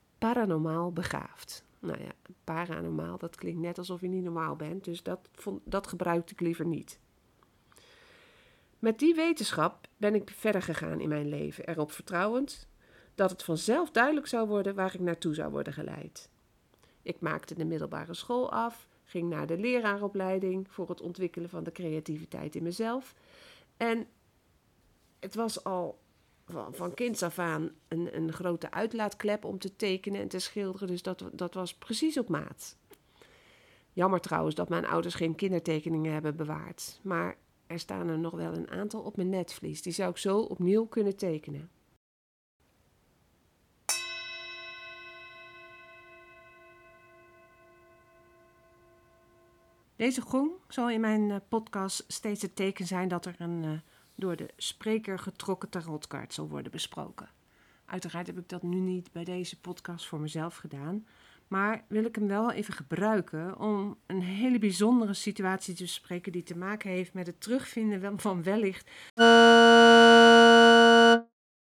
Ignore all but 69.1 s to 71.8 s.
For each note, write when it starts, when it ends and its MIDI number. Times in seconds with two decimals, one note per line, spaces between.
69.20 71.13 58
69.20 71.13 90